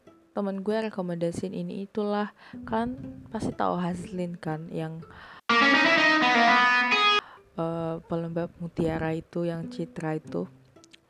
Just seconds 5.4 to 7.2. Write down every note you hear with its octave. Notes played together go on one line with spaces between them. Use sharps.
A#3
C#4
D#4
E4
D#4
B3
A#3
B3
G#4